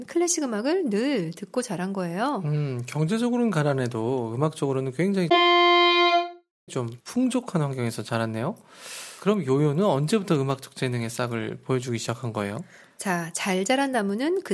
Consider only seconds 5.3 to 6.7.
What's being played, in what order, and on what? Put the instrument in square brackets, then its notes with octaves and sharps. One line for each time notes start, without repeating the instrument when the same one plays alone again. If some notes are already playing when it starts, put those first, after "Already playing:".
[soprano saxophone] F4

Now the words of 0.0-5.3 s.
클래식 음악을 늘 듣고 자란 거예요. 음, 경제적으로는 가난해도 음악적으로는 굉장히